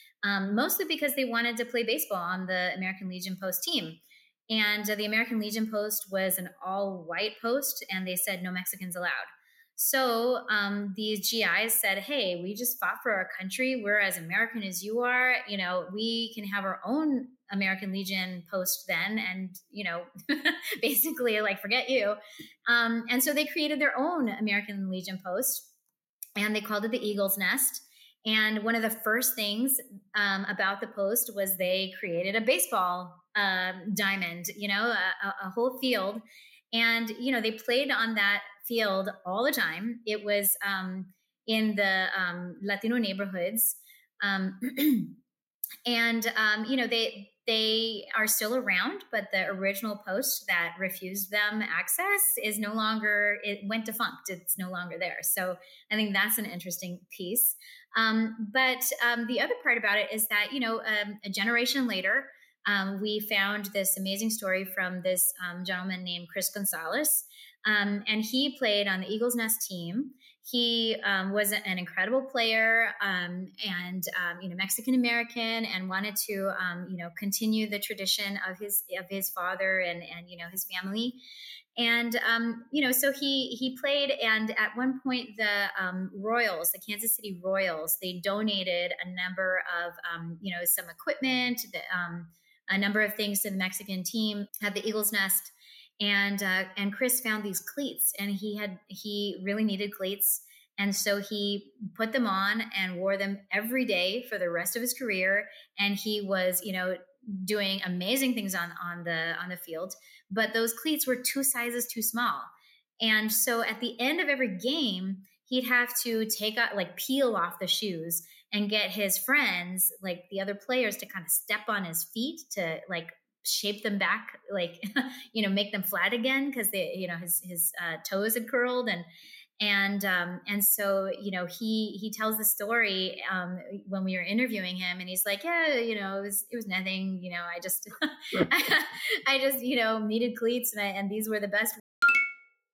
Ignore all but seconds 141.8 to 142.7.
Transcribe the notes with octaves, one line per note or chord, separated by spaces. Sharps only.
F6
E7
C#7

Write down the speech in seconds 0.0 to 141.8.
um, mostly because they wanted to play baseball on the American Legion post team. And uh, the American Legion post was an all white post, and they said no Mexicans allowed. So um, these GIs said, "Hey, we just fought for our country. We're as American as you are. You know, we can have our own American Legion post then, and you know, basically like forget you." Um, and so they created their own American Legion post, and they called it the Eagle's Nest. And one of the first things um, about the post was they created a baseball um, diamond, you know, a, a, whole field. And, you know, they played on that field all the time. It was um, in the um, Latino neighborhoods. Um, and, um, you know, they, they are still around, but the original post that refused them access is no longer, it went defunct. It's no longer there. So I think that's an interesting piece. Um, but um, the other part about it is that, you know, um, a generation later, um, we found this amazing story from this um, gentleman named Chris Gonzalez. Um, and he played on the Eagles Nest team. He um, was an incredible player um, and um, you know Mexican American, and wanted to um, you know continue the tradition of his of his father and and you know his family. And um, you know, so he he played, and at one point the um, Royals, the Kansas City Royals, they donated a number of you know some equipment, the, a number of things to the Mexican team at the Eagles Nest and uh, and Chris found these cleats, and he had he really needed cleats, and so he put them on and wore them every day for the rest of his career, and he was you know doing amazing things on on the on the field, but those cleats were two sizes too small, and so at the end of every game, he'd have to take out like peel off the shoes and get his friends like the other players to kind of step on his feet to like shape them back like you know make them flat again because they you know his his uh, toes had curled. And and um, and so you know he he tells the story um, when we were interviewing him and he's like yeah you know it was it was nothing you know I just I just you know needed cleats and I, and these were the best